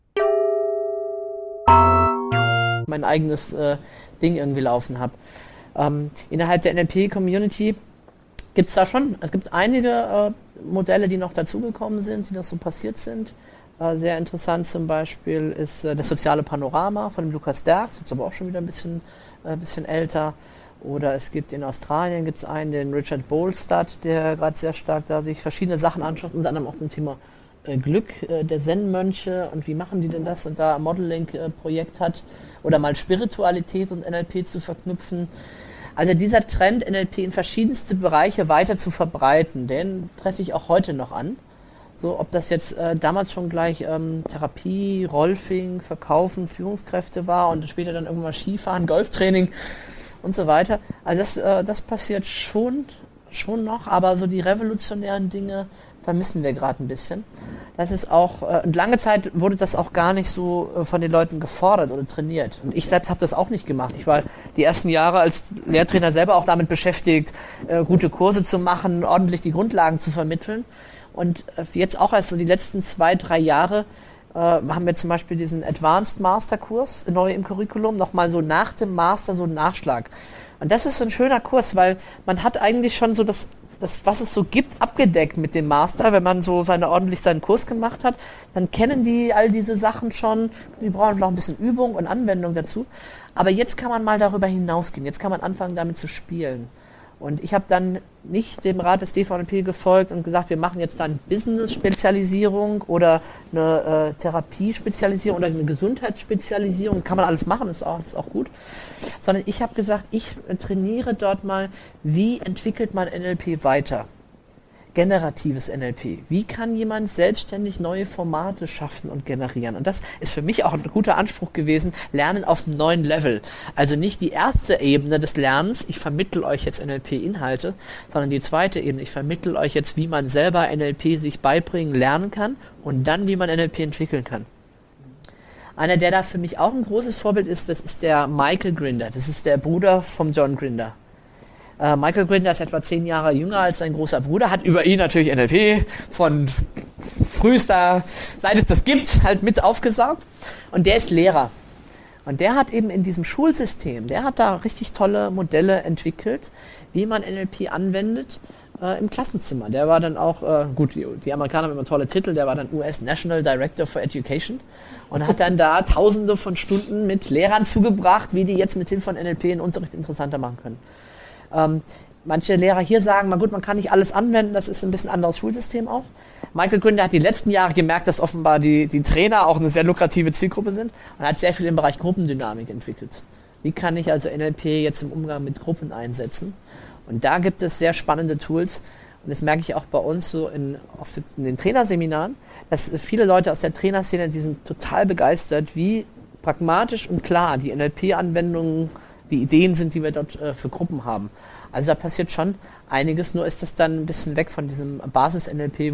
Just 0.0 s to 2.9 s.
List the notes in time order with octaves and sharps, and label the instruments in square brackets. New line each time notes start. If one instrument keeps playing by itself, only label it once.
[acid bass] G4 [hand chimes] G#4 E5
[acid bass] F2 [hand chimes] B3 G4 C#6 [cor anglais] E5 [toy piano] A#5 C6
[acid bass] A#2 [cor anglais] F5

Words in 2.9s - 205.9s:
mein eigenes äh, Ding irgendwie laufen habe. Ähm, innerhalb der NLP-Community gibt es da schon, es gibt einige äh, Modelle, die noch dazugekommen sind, die noch so passiert sind. Äh, sehr interessant zum Beispiel ist äh, das soziale Panorama von Lukas Derk, das ist aber auch schon wieder ein bisschen, äh, bisschen älter. Oder es gibt in Australien gibt's einen, den Richard Bolstad, der gerade sehr stark da sich verschiedene Sachen anschaut, unter anderem auch zum Thema äh, Glück äh, der Zen-Mönche und wie machen die denn das und da ein Modeling-Projekt hat oder mal Spiritualität und NLP zu verknüpfen. Also dieser Trend, NLP in verschiedenste Bereiche weiter zu verbreiten, den treffe ich auch heute noch an. So, ob das jetzt äh, damals schon gleich ähm, Therapie, Rolfing, Verkaufen, Führungskräfte war und später dann irgendwann Skifahren, Golftraining und so weiter. Also das, äh, das passiert schon, schon noch, aber so die revolutionären Dinge, vermissen wir gerade ein bisschen. Das ist auch, äh, und lange Zeit wurde das auch gar nicht so äh, von den Leuten gefordert oder trainiert. Und ich selbst habe das auch nicht gemacht. Ich war die ersten Jahre als Lehrtrainer selber auch damit beschäftigt, äh, gute Kurse zu machen, ordentlich die Grundlagen zu vermitteln. Und jetzt auch erst so die letzten zwei, drei Jahre haben wir zum Beispiel diesen Advanced Master Kurs neu im Curriculum, nochmal so nach dem Master so einen Nachschlag. Und das ist so ein schöner Kurs, weil man hat eigentlich schon so das das, was es so gibt, abgedeckt mit dem Master. Wenn man so seine ordentlich seinen Kurs gemacht hat, dann kennen die all diese Sachen schon. Die brauchen auch ein bisschen Übung und Anwendung dazu. Aber jetzt kann man mal darüber hinausgehen. Jetzt kann man anfangen, damit zu spielen. Und ich habe dann nicht dem Rat des DVNP gefolgt und gesagt, wir machen jetzt dann Business-Spezialisierung oder eine äh, Therapiespezialisierung oder eine Gesundheitsspezialisierung. Kann man alles machen, ist auch, ist auch gut. Sondern ich habe gesagt, ich trainiere dort mal, wie entwickelt man NLP weiter generatives NLP. Wie kann jemand selbstständig neue Formate schaffen und generieren? Und das ist für mich auch ein guter Anspruch gewesen, Lernen auf einem neuen Level. Also nicht die erste Ebene des Lernens, ich vermittel euch jetzt NLP-Inhalte, sondern die zweite Ebene, ich vermittel euch jetzt, wie man selber NLP sich beibringen, lernen kann und dann, wie man NLP entwickeln kann. Einer, der da für mich auch ein großes Vorbild ist, das ist der Michael Grinder. Das ist der Bruder vom John Grinder. Äh, Michael Grinder ist etwa zehn Jahre jünger als sein großer Bruder, hat über ihn natürlich NLP von frühester, seit es das gibt, halt mit aufgesaugt. Und der ist Lehrer. Und der hat eben in diesem Schulsystem, der hat da richtig tolle Modelle entwickelt, wie man NLP anwendet äh, im Klassenzimmer. Der war dann auch, äh, gut, die, die, Amerikaner haben immer tolle Titel, der war dann US National Director for Education und hat dann da tausende von Stunden mit Lehrern zugebracht, wie die jetzt mit Hilfe von NLP den Unterricht interessanter machen können. Ähm, manche Lehrer hier sagen, mal gut, man kann nicht alles anwenden, das ist ein bisschen anderes Schulsystem auch. Michael Gründer hat die letzten Jahre gemerkt, dass offenbar die, die Trainer auch eine sehr lukrative Zielgruppe sind und hat sehr viel im Bereich Gruppendynamik entwickelt. Wie kann ich also NLP jetzt im Umgang mit Gruppen einsetzen? Und da gibt es sehr spannende Tools. Und das merke ich auch bei uns so in, in den Trainerseminaren, dass viele Leute aus der Trainerszene, die sind total begeistert, wie pragmatisch und klar die NLP-Anwendungen die Ideen sind, die wir dort äh, für Gruppen haben. Also da passiert schon einiges, nur ist das dann ein bisschen weg von diesem Basis-NLP,